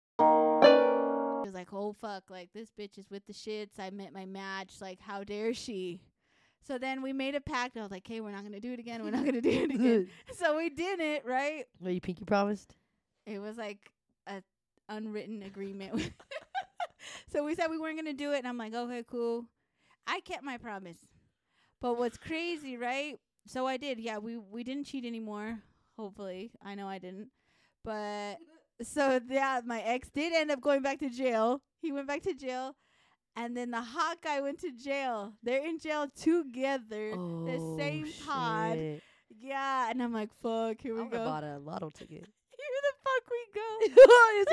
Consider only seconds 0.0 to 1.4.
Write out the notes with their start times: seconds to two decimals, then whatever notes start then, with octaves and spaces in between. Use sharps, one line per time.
0.19 D#3 A#3
0.62 C#4 B4 D5 G5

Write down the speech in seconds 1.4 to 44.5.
was like, "Oh fuck, like this bitch is with the shits. I met my match. Like how dare she?" So then we made a pact. I was like, "Hey, we're not gonna do it again. We're not gonna do it again." so we didn't, right? What you pinky promised? It was like a unwritten agreement. so we said we weren't gonna do it, and I'm like, "Okay, cool." I kept my promise. But what's crazy, right? So I did. Yeah, we we didn't cheat anymore. Hopefully, I know I didn't. But so yeah, my ex did end up going back to jail. He went back to jail, and then the hot guy went to jail. They're in jail together. Oh, the same pod. Yeah, and I'm like, fuck, here we have go. bought a lotto ticket. The fuck we go. it's